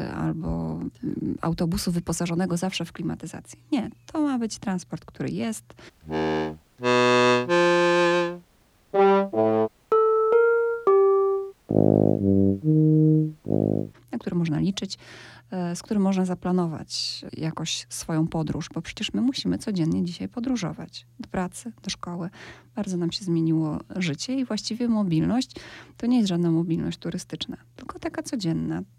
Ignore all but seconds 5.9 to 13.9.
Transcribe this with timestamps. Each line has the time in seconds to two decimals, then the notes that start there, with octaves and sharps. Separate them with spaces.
6.04 D#2
6.81 B2
7.48 F3
8.95 G3
9.34 A2
9.92 A4
10.32 A#4
10.87 G4
11.70 G#1
12.20 G2
12.64 D#3
13.46 G#1